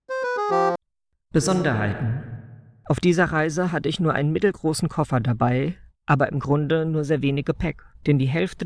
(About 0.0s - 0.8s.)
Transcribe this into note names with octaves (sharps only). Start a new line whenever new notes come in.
C5
B4
G#4
F3 G4